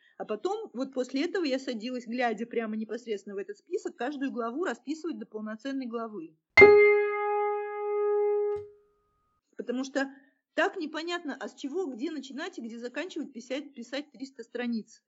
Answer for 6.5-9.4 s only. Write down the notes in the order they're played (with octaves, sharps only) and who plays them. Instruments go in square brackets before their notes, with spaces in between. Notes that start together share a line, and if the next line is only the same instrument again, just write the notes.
[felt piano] G#4 C7